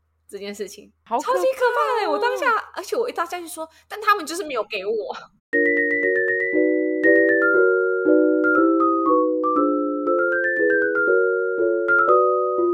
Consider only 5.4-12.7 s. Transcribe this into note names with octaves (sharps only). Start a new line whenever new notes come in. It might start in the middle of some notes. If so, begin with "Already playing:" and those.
D4 F4 A#4 C#5 A#6
B6
A#6
B6
F#4 A#4 C#5 A#6
A6
A#6
B6
D#4 F#4 B4 D5
E4 G4 B4 D5 A#6
A#6
A6
F6
F#4 A#4 C#5
D#4 F#4 B4 D5
F6
E4 G4 C5 E6
D#6
D#4 F#4 B4 C#6
D6
D4 F4 G#4 C5 E6
F4 A4 C5 E6
F6
G6
A6
E4 G#4 B4 A6
G6
F#6
F6
F#4 A#4 C#5
F4 A4 C#5
F6
E6
F#4 B4 D5 D#6
F4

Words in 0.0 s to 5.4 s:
这件事情，好超级可怕的、哦。我当下，而且我一当下就说，但他们就是没有给我，